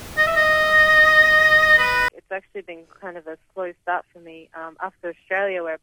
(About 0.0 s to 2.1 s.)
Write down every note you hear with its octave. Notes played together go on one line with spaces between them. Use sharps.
D#5
E5
D#5
B4